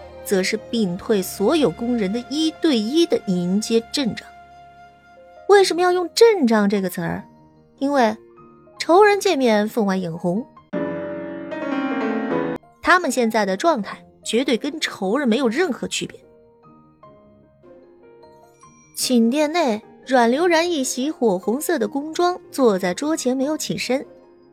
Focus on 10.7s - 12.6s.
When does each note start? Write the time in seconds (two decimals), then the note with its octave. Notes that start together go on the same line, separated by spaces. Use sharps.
10.73 F#2 C#3 E3 D4
11.51 D#4
11.62 C#4
11.71 C4
11.91 A#3
12.01 A3
12.11 A3
12.30 E2 C#3 E3 B3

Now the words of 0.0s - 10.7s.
则是屏退所有宫人的一对一的迎接阵仗。为什么要用阵仗这个词儿？因为仇人见面分外眼红，